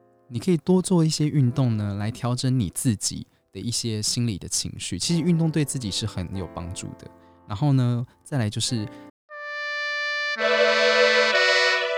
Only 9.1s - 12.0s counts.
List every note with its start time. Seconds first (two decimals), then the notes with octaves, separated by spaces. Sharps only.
9.32 D5
10.38 A3 B4 D5 E5
11.34 F#4